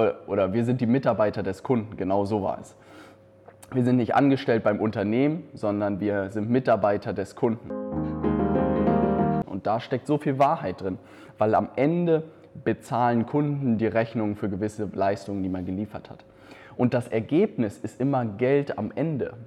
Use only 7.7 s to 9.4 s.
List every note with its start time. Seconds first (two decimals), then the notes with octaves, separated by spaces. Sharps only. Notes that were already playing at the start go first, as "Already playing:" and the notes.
Already playing: G#3 C4
7.92 D#2 D#3
8.23 D#2 D#3 G#3
8.39 G3 A#3
8.55 D#2 D#3 G#3 C4
8.76 G#3
8.87 D#2 D#3 G3 A#3
9.03 G3
9.18 D#3 G3 A#3